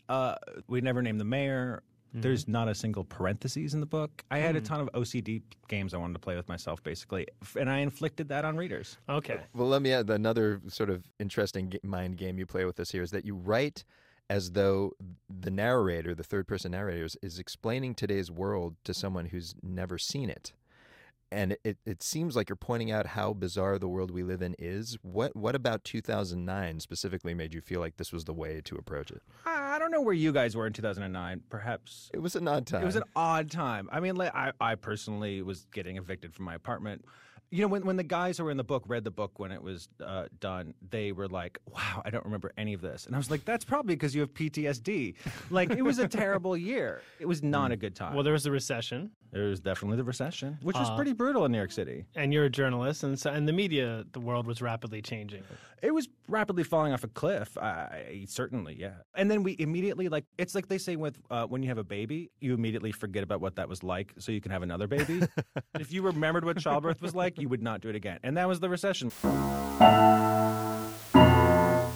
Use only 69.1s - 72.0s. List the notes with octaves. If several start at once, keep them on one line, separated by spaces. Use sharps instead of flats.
C#2
A2 E5 F#5 A5 F7
F2 B2 A5 B5 F7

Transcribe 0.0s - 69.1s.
Uh we never named the mayor. There's not a single parentheses in the book. I had a hmm. ton of OCD games I wanted to play with myself, basically, and I inflicted that on readers. Okay. Well, let me add another sort of interesting mind game you play with us here is that you write as though the narrator, the third person narrator, is, is explaining today's world to someone who's never seen it. And it, it seems like you're pointing out how bizarre the world we live in is. What what about 2009 specifically made you feel like this was the way to approach it? I don't know where you guys were in 2009. Perhaps It was an odd time. It was an odd time. I mean, like, I, I personally was getting evicted from my apartment. You know, when, when the guys who were in the book read the book when it was uh, done, they were like, wow, I don't remember any of this. And I was like, that's probably because you have PTSD. Like, it was a terrible year. It was not a good time. Well, there was the recession, there was definitely the recession, which was Uh, pretty brutal in New York City. and you're a journalist, and so and the media, the world was rapidly changing. It was rapidly falling off a cliff. I, certainly, yeah. And then we immediately like it's like they say with uh, when you have a baby, you immediately forget about what that was like, so you can have another baby. if you remembered what childbirth was like, you would not do it again. And that was the recession.